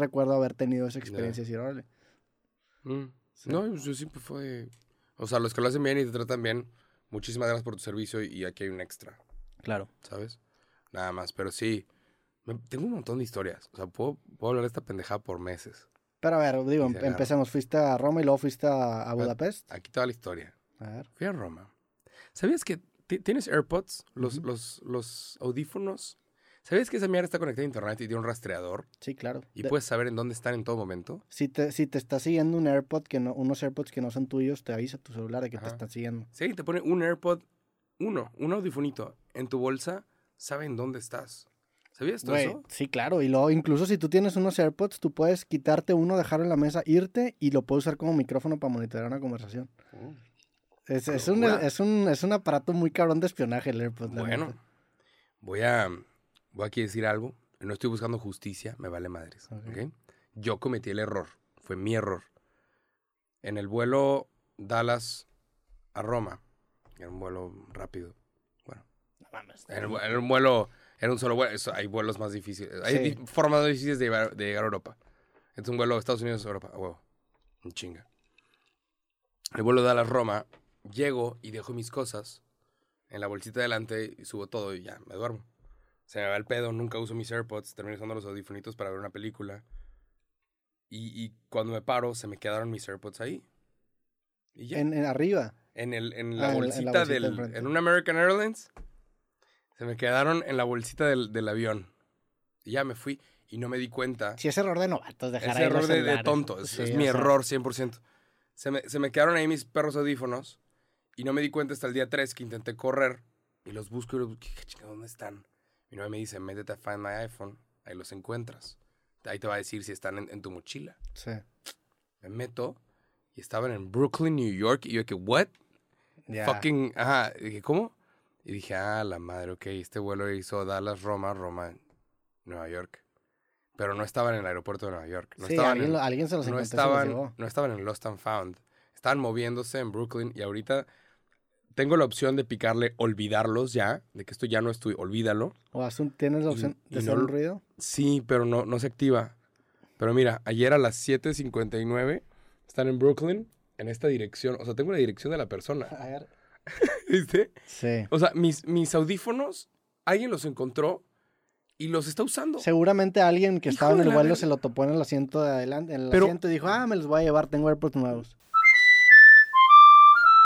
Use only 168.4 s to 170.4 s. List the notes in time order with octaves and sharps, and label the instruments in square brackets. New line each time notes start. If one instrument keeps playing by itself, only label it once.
[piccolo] E6
C7
B6
A6
C6
D6
F6
E6